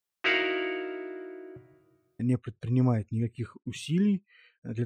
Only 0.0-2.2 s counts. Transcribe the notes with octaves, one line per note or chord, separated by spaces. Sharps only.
D#4 E4 F#4 A#4 F5 F#5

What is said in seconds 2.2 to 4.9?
не предпринимает никаких усилий, для